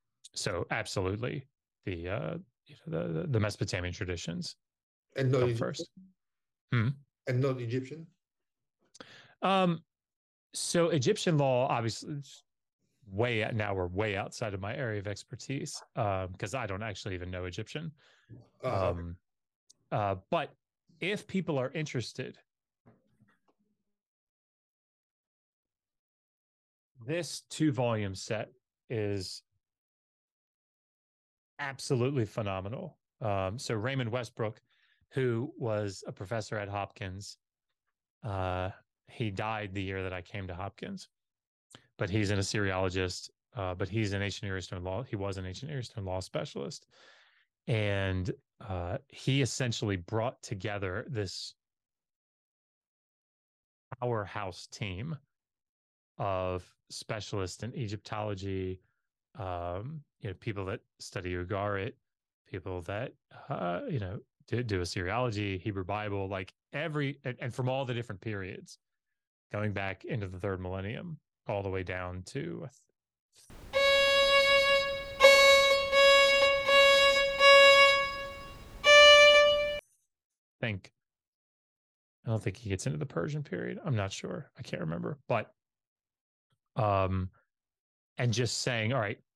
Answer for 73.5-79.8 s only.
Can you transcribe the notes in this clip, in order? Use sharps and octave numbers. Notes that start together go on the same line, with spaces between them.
C#5
C#5
C#5
C#5
C#5
D5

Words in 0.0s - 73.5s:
so absolutely, the uh, you know, the the Mesopotamian traditions. And not first. Hmm? And not Egyptian. Um, so Egyptian law, obviously, way out, now we're way outside of my area of expertise because um, I don't actually even know Egyptian. Uh, um, uh, but if people are interested, this two volume set is absolutely phenomenal. Um, so Raymond Westbrook, who was a professor at Hopkins, uh, he died the year that I came to Hopkins, but he's an Assyriologist. Uh, but he's an ancient Near Eastern law. He was an ancient Near Eastern law specialist, and uh, he essentially brought together this powerhouse team of specialists in Egyptology, um, you know, people that study Ugarit, people that uh, you know do, do Assyriology, Hebrew Bible, like every and, and, from all the different periods, going back into the third millennium, all the way down to I